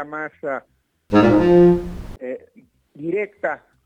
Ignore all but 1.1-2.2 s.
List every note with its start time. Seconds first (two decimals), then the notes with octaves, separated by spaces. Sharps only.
1.13 G#2
1.21 A#2
1.30 G#2
1.38 F3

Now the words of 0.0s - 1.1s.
más